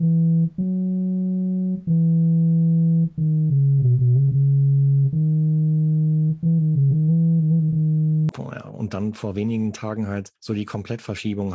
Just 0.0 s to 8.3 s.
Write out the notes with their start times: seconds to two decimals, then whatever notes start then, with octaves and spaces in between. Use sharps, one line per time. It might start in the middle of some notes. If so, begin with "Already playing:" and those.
Already playing: E3
0.58 F#3
1.87 E3
3.18 D#3
3.49 C#3
3.82 B2
3.99 B2
4.15 C#3
4.31 C#3
5.13 D#3
6.43 E3
6.58 D#3
6.75 C#3
6.91 D#3
7.08 E3
7.39 D#3
7.50 E3
7.59 D#3
7.72 D#3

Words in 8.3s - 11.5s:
und dann vor wenigen Tagen halt so die Komplettverschiebung